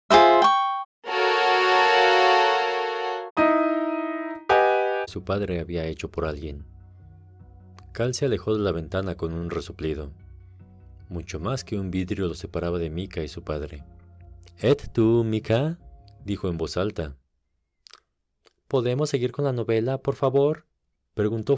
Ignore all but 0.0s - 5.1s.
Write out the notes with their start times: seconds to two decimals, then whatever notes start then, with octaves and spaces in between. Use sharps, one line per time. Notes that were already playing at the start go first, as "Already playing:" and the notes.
0.10 F4 G#4 C5 E5
0.42 G5 C#6
1.08 F#4 A4 A#4 C#5 F5 F#5
3.37 D#4 E4 D#5 A#5
4.49 G4 B4 D#5 F#5 G#5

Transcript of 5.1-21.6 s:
su padre había hecho por alguien. Cal se alejó de la ventana con un resoplido. Mucho más que un vidrio lo separaba de Mika y su padre. ¿Et tú, Mika? dijo en voz alta. ¿Podemos seguir con la novela, por favor? preguntó